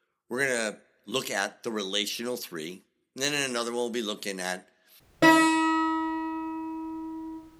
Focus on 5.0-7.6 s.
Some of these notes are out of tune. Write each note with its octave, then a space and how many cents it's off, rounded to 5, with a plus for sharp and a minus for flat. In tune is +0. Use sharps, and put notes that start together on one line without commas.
E4 -45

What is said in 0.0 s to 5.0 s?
we're going to look at the relational three. And then in another one, we'll be looking at